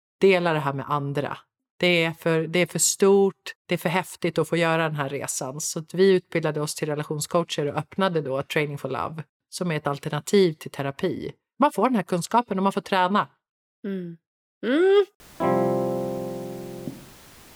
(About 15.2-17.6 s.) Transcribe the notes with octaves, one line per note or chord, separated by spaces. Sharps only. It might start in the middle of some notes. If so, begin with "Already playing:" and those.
C3 F3 G3 C4 E4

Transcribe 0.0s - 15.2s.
dela det här med andra. Det är, för, det är för stort, det är för häftigt att få göra den här resan. Så vi utbildade oss till relationscoacher och öppnade då Training for Love som är ett alternativ till terapi. Man får den här kunskapen och man får träna. Mm. Mm.